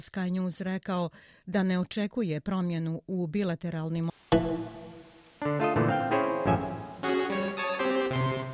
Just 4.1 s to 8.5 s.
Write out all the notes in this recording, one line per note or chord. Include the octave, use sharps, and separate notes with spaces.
E3
D3 D4
A3 F4 A4 D#5
A#2 D3 E3 A3
C4 F5 G5
C4 C#4 E4 G#4 C5 C#5
A1 F#2 F3 C#4 E5 G#5
C#4 F#4 G#4
G3 C#5
C#5 A5 D#6
C4 G4 C5
C3 C6